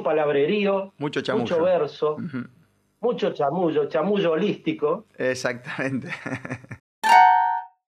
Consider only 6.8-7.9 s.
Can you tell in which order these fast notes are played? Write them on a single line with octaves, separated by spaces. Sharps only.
A5 G5 A#5 F#5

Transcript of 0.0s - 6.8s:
palabrerío, mucho, mucho verso, mucho chamullo, chamullo holístico. Exactamente.